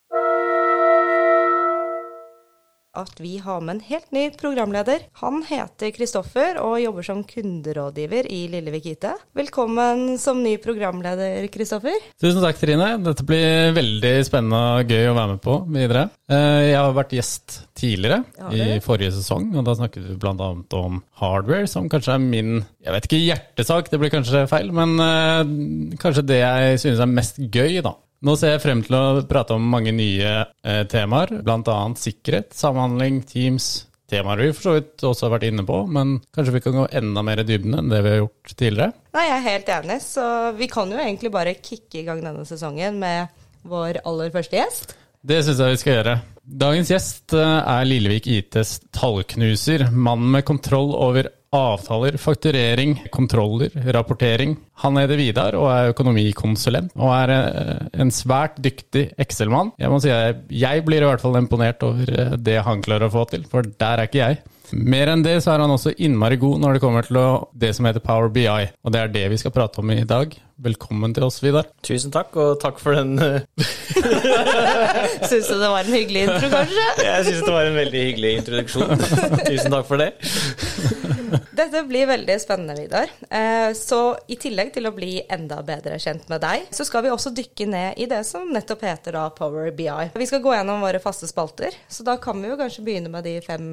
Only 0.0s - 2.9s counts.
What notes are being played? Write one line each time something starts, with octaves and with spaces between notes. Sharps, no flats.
F4 A#4 E5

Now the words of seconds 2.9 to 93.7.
at vi har med en helt ny programleder. Han heter Kristoffer og jobber som kunderådgiver i Lillevik IT. Velkommen som ny programleder, Kristoffer. Tusen takk, Trine. Dette blir veldig spennende og gøy å være med på videre. Eh, jeg har vært gjest tidligere, i forrige sesong, og da snakket vi bl.a. om hardware, som kanskje er min jeg vet ikke hjertesak, det blir kanskje feil, men uh, kanskje det jeg synes er mest gøy, da. Nå ser jeg frem til å prate om mange nye eh, temaer, bl.a. sikkerhet, samhandling, Teams. Temaer vi for så vidt også har vært inne på, men kanskje vi kan gå enda mer i dybden enn det vi har gjort tidligere? Nei, Jeg er helt enig, så vi kan jo egentlig bare kicke i gang denne sesongen med vår aller første gjest. Det syns jeg vi skal gjøre. Dagens gjest eh, er Lillevik ITs tallknuser, mannen med kontroll over avtaler, fakturering, kontroller, rapportering. Han heter Vidar og er økonomikonsulent, og er eh, en svært dyktig Excel-mann. Jeg må si at jeg blir i hvert fall imponert over eh, det han klarer å få til, for der er ikke jeg. Mer enn det så er han også innmari god når det kommer til det som heter Power BI, og det er det vi skal prate om i dag. Velkommen til oss, Vidar. Tusen takk, og takk for den eh, Syns du det var en hyggelig intro, kanskje? Jeg syns det var en veldig hyggelig introduksjon. Tusen takk for det. Dette blir veldig spennende, Vidar. Eh, så i tillegg til å bli enda bedre kjent med deg, så skal vi også dykke ned i det som nettopp heter da Power BI. Vi skal gå gjennom våre faste spalter, så da kan vi jo kanskje begynne med de fem